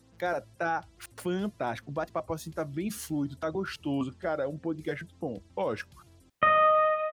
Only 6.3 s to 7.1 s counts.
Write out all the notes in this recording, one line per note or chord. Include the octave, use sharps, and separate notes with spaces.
D#5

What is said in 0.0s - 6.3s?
Cara, tá fantástico. O bate-papo assim tá bem fluido, tá gostoso. Cara, é um podcast muito bom. Lógico,